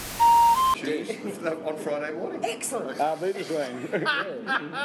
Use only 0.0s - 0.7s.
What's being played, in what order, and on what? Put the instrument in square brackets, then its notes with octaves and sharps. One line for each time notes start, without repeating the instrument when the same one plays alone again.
[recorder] A#5
C6